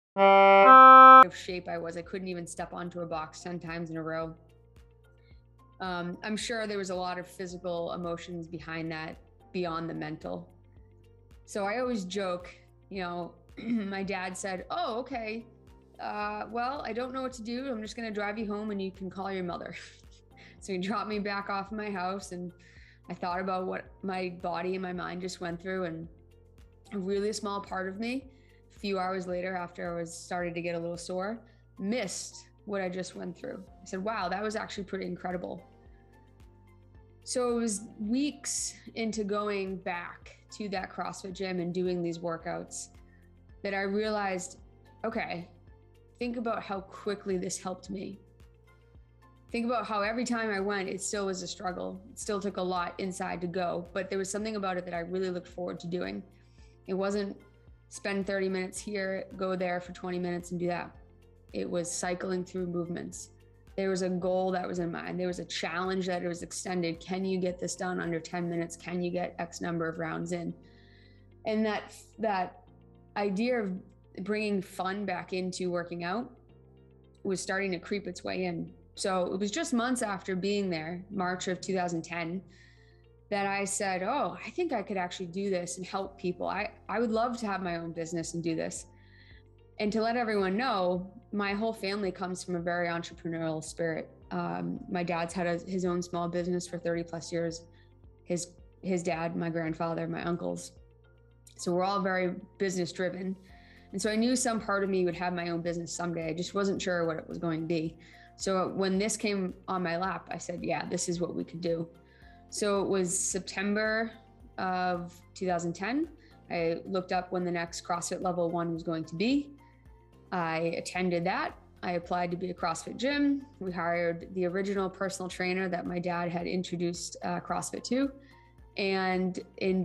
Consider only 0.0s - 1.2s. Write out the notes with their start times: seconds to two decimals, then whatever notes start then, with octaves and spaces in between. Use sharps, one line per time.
0.18 G3
0.64 C4